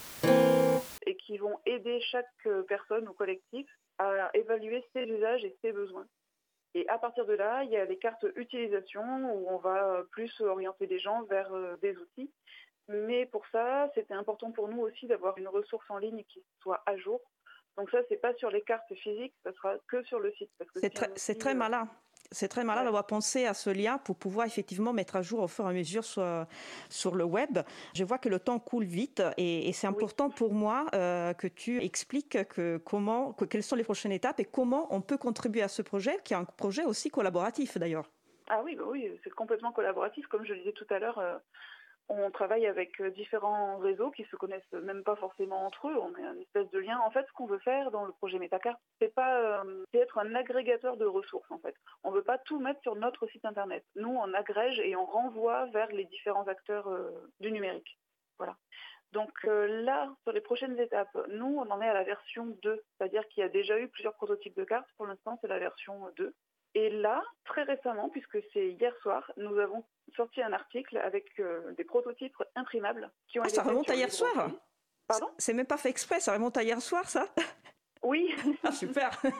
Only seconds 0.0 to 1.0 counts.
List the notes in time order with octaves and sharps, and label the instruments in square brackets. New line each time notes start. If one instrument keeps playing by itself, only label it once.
[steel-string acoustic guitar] E3 A#3 C4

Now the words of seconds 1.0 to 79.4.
et qui vont aider chaque euh, personne ou collectif à évaluer ses usages et ses besoins. Et à partir de là il y a les cartes utilisation où on va plus orienter les gens vers euh, des outils. Mais pour ça c'était important pour nous aussi d'avoir une ressource en ligne qui soit à jour donc ça, c'est pas sur les cartes physiques, ça sera que sur le site. C'est très, très, malin. C'est très malin d'avoir pensé à ce lien pour pouvoir effectivement mettre à jour au fur et à mesure sur, sur le web. Je vois que le temps coule vite et, c'est important pour moi euh, que tu expliques que comment, que, quelles sont les prochaines étapes et comment on peut contribuer à ce projet, qui est un projet aussi collaboratif d'ailleurs. Ah oui, bah oui, c'est complètement collaboratif. Comme je le disais tout à l'heure, euh, on travaille avec euh, différents réseaux qui se connaissent même pas forcément entre eux. On est un espèce de lien. En fait, ce qu'on veut faire dans le projet Metacart, c'est pas euh, être un agrégateur de ressources. En fait, on veut pas tout mettre sur notre site internet. Nous, on agrège et on renvoie vers les différents acteurs euh, du numérique. Donc là, sur les prochaines étapes, nous, on en est à la version 2, c'est-à-dire qu'il y a déjà eu plusieurs prototypes de cartes. Pour l'instant, c'est la version 2. Et là, très récemment, puisque c'est hier soir, nous avons sorti un article avec euh, des prototypes imprimables qui ont ah, Ça remonte à hier soir Pardon? C'est même pas fait exprès, ça remonte à hier soir, ça Oui. ah, super